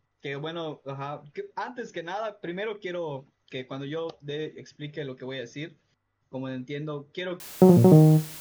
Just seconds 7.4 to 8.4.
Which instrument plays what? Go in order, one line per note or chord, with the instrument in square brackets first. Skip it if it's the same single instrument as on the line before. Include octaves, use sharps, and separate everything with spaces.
[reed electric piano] F#3
F3
A#2
F#3
D#3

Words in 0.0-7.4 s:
que bueno, ajá, que antes que nada, primero quiero que cuando yo de, explique lo que voy a decir, como entiendo, quiero